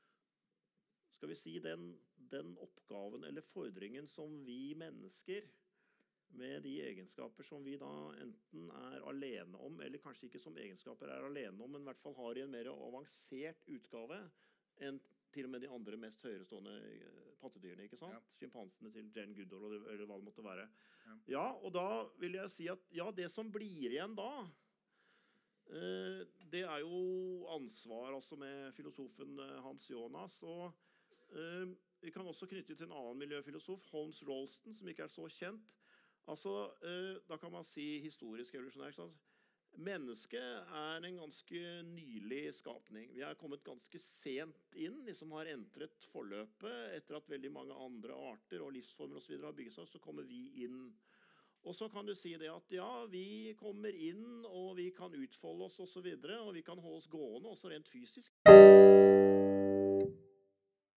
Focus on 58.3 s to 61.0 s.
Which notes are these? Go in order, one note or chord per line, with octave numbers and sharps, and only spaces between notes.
G2 D#5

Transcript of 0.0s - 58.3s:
skal vi si, den, den, oppgaven eller fordringen som vi mennesker, med de egenskaper som vi da enten er alene om, eller kanskje ikke som egenskaper er alene om, men i hvert fall har i en mer avansert utgave enn til og med de andre mest høyerestående eh, pattedyrene. ikke sant? Ja. Sjimpansene til Jane Goodall eller hva det måtte være. Ja. ja, og da vil jeg si at ja, det som blir igjen da, eh, det er jo ansvar altså med filosofen eh, Hans Jonas. og Eh, vi kan også knytte til en annen miljøfilosof, Holmes Rolston, som ikke er så kjent. Altså, eh, Da kan man si historisk evolusjonær. Mennesket er en ganske nylig skapning. Vi er kommet ganske sent inn, liksom har entret forløpet. Etter at veldig mange andre arter og livsformer og så har bygget seg, så kommer vi inn. Og så kan du si det at ja, vi kommer inn, og vi kan utfolde oss osv. Og, så videre, og vi kan holde oss gående, også rent fysisk.